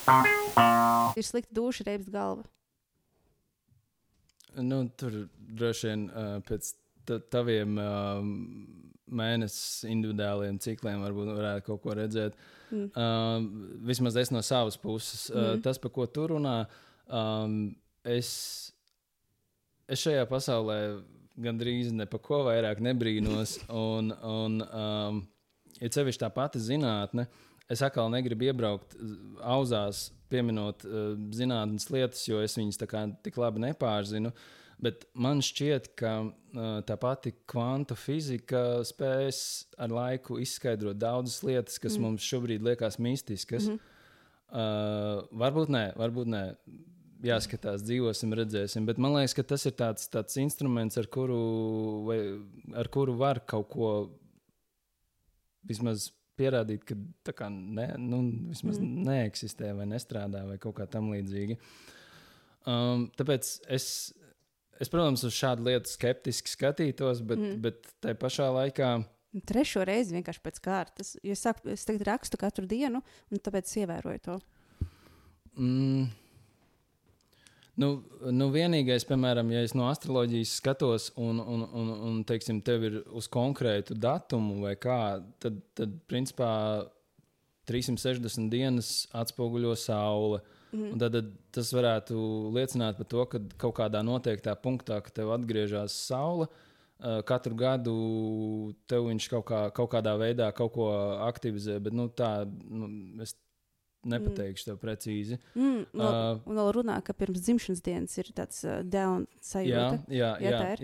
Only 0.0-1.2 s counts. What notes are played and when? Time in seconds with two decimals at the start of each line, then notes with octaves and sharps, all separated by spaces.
0.08 C3
0.24 G#4
0.57 A#2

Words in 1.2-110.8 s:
ir slikti duša, reibs galva. nu, tur droši vien uh, pēc taviem uh, mēnesis individuāliem cikliem varbūt varētu kaut ko redzēt. Mm. Uh, vismaz es no savas puses. Uh, Mhm. tas, par ko tu runā, um, es, es šajā pasaulē gandrīz ne par ko vairāk nebrīnos. Un, un um, ir sevišķi tā pati zinātne. Es atkal negribu iebraukt uh, auzās, pieminot uh, zinātnes lietas, jo es viņas tā kā tik labi nepārzinu. Bet man šķiet, ka uh, tā pati kvantu fizika spēs ar laiku izskaidrot daudzas lietas, kas mm. mums šobrīd liekas mistiskas. Mm -hmm. uh, varbūt nē, varbūt nē. Jāskatās, dzīvosim, redzēsim. Bet man liekas, ka tas ir tāds, tāds instruments, ar kuru, vai, ar kuru var kaut ko vismaz pierādīt, ka tā kā ne, nu, vismaz mm. neeksistē vai nestrādā vai kaut kā tam līdzīga. Um, tāpēc es, es, protams, uz šādu lietu skeptiski skatītos, bet, mm. bet tai pašā laikā. Trešo reizi vienkārši pēc kārtas. Es, saku, es tagad rakstu katru dienu, un tāpēc ievēroju to. Mm, Nu, nu vienīgais, piemēram, ja es no astroloģijas skatos, un, un, un, un teiksim, tev ir uz konkrētu datumu vai kā, tad, tad principā 360 dienas atspoguļo saule. Mm. Tad, tad tas varētu liecināt par to, ka kaut kādā noteiktā punktā, kad tev atgriežas saule, uh, katru gadu tev viņš kaut, kā, kaut kādā veidā kaut ko aktivizē. Bet nu, tā, nu, es nepateikšu tev precīzi. Mm, vēl, Uh, un vēl runā, ka pirms dzimšanas dienas ir tāds uh, down Jā, sajūta. jā, Jā, jā, ir.